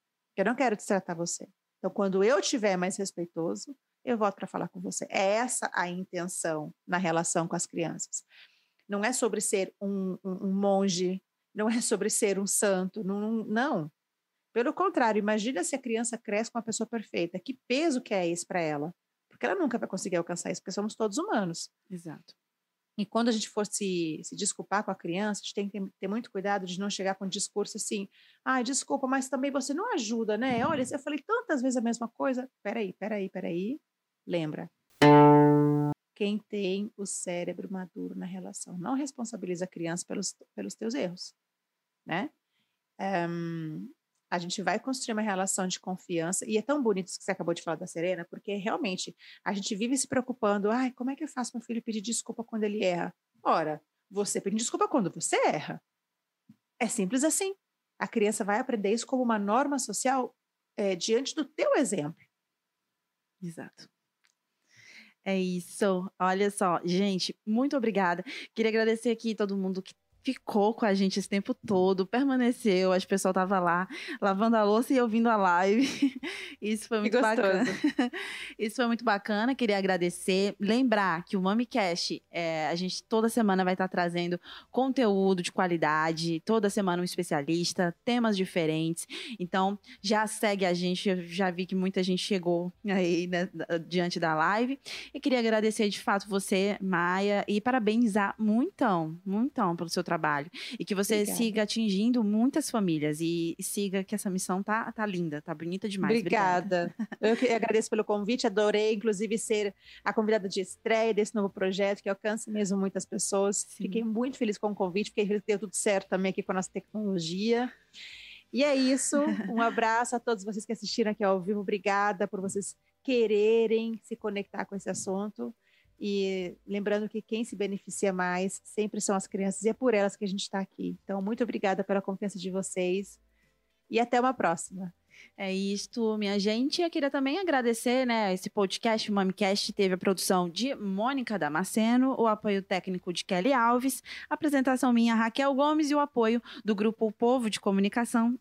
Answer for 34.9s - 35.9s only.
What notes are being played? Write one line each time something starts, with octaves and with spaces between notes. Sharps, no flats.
D3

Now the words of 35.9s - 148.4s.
quem tem o cérebro maduro na relação. Não responsabiliza a criança pelos, pelos teus erros, né? Um, a gente vai construir uma relação de confiança, e é tão bonito isso que você acabou de falar da Serena, porque realmente a gente vive se preocupando, ai, como é que eu faço meu filho pedir desculpa quando ele erra? Ora, você pede desculpa quando você erra. É simples assim. A criança vai aprender isso como uma norma social é, diante do teu exemplo. Exato. É isso. Olha só, gente, muito obrigada. Queria agradecer aqui todo mundo que ficou com a gente esse tempo todo, permaneceu, as pessoas estavam lá lavando a louça e ouvindo a live. Isso foi muito bacana. Isso foi muito bacana, queria agradecer. Lembrar que o MamiCast, é, a gente toda semana vai estar trazendo conteúdo de qualidade, toda semana um especialista, temas diferentes. Então, já segue a gente, eu já vi que muita gente chegou aí né, diante da live. E queria agradecer de fato você, Maia, e parabenizar muitão, muitão pelo seu trabalho. E que você Obrigada. siga atingindo muitas famílias e, siga que essa missão tá, tá linda, tá bonita demais. Obrigada. Eu que agradeço pelo convite, adorei, inclusive, ser a convidada de estreia desse novo projeto, que alcança mesmo muitas pessoas. Sim. Fiquei muito feliz com o convite, fiquei feliz que deu tudo certo também aqui com a nossa tecnologia. E é isso. Um abraço a todos vocês que assistiram aqui ao vivo. Obrigada por vocês quererem se conectar com esse assunto. E lembrando que quem se beneficia mais sempre são as crianças e é por elas que a gente está aqui. Então, muito obrigada pela confiança de vocês e até uma próxima. É isto, minha gente. Eu queria também agradecer, né? Esse podcast, o MamiCast, teve a produção de Mônica Damasceno, o apoio técnico de Kelly Alves, a apresentação minha, Raquel Gomes, e o apoio do grupo O Povo de Comunicação,